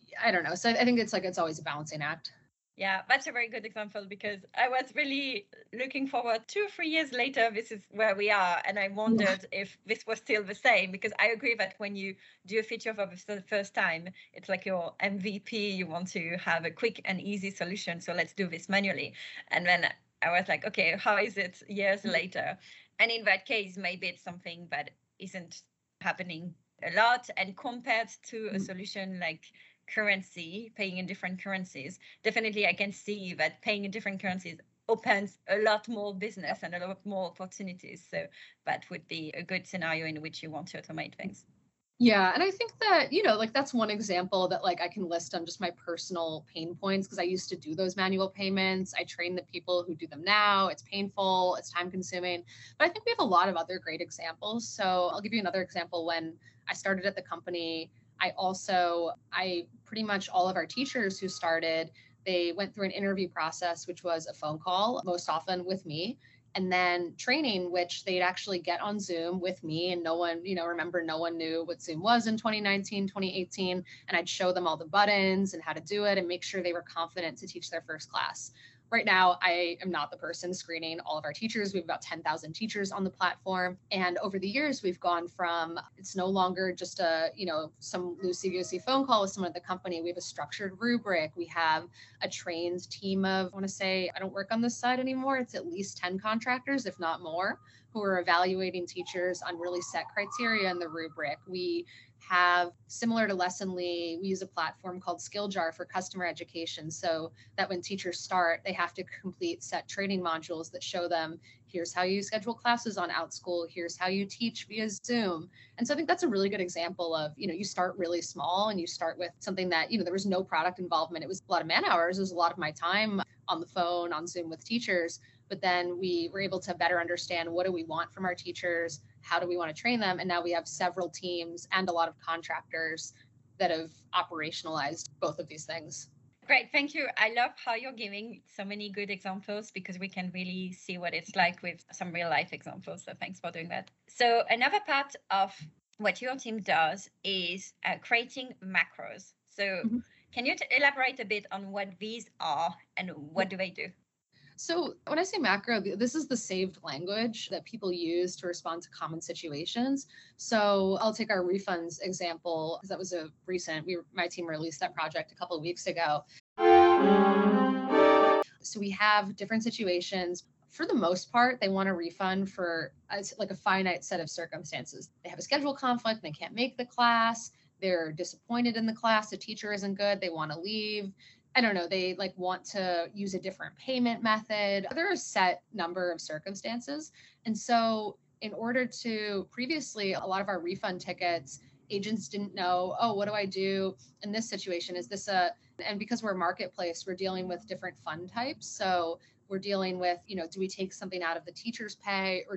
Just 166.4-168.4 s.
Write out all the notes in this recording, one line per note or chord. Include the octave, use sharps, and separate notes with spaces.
F4 A4 G5
G3 G#3 C#4 G4 G#4
C4
C#4 D#4 G4 A4 D5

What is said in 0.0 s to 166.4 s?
i don't know so i think it's like it's always a balancing act yeah, that's a very good example because I was really looking forward two or three years later. This is where we are. And I wondered if this was still the same because I agree that when you do a feature for the first time, it's like your MVP. You want to have a quick and easy solution. So let's do this manually. And then I was like, okay, how is it years mm-hmm. later? And in that case, maybe it's something that isn't happening a lot. And compared to a solution like currency, paying in different currencies, definitely I can see that paying in different currencies opens a lot more business and a lot more opportunities. So that would be a good scenario in which you want to automate things. Yeah, and I think that, you know, like that's one example that like I can list on just my personal pain points because I used to do those manual payments. I train the people who do them now. It's painful, it's time consuming. But I think we have a lot of other great examples. So I'll give you another example when I started at the company, I also I pretty much all of our teachers who started they went through an interview process which was a phone call most often with me and then training which they'd actually get on zoom with me and no one you know remember no one knew what zoom was in 2019 2018 and i'd show them all the buttons and how to do it and make sure they were confident to teach their first class right now i am not the person screening all of our teachers. We have about 10,000 teachers on the platform. And over the years we've gone from it's no longer just a you know some loosey goosey phone call with someone at the company. We have a structured rubric. We have a trained team of i want to say i don't work on this side anymore. It's at least 10 contractors if not more who are evaluating teachers on really set criteria in the rubric. We have similar to Lessonly, we use a platform called SkillJar for customer education. So that when teachers start, they have to complete set training modules that show them here's how you schedule classes on Outschool, here's how you teach via Zoom. And so I think that's a really good example of, you know, you start really small and you start with something that, you know, there was no product involvement. It was a lot of man hours, it was a lot of my time on the phone, on Zoom with teachers. But then we were able to better understand what do we want from our teachers how do we want to train them? And now we have several teams and a lot of contractors that have operationalized both of these things. Great, thank you. I love how you're giving so many good examples because we can really see what it's like with some real life examples. So thanks for doing that. So another part of what your team does is uh, creating macros. So mm-hmm. can you t- elaborate a bit on what these are and what do they do? So, when I say macro, this is the saved language that people use to respond to common situations. So, I'll take our refunds example because that was a recent, we my team released that project a couple of weeks ago.